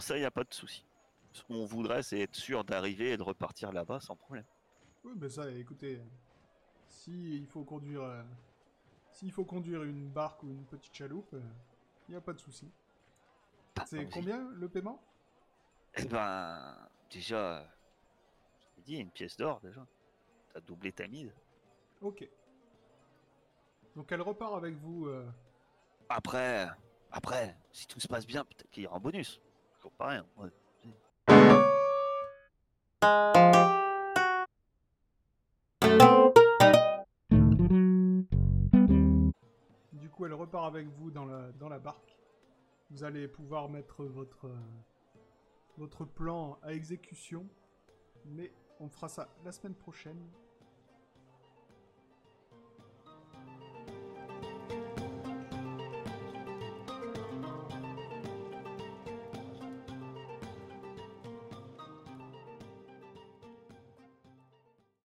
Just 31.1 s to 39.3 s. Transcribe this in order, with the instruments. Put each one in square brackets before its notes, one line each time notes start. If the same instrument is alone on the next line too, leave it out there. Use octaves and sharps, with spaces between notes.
[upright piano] B2 D3 G#3 A3 B3
C#5 D6
[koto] G#3
F3
G4
F#4
[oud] F#2 A3
B3 C4
A#4
G3 D#4
D#5
[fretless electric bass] C#2 A2 D#3 A3
G1 F3
F#3
F#1
G3 B3
D#2 G3 C4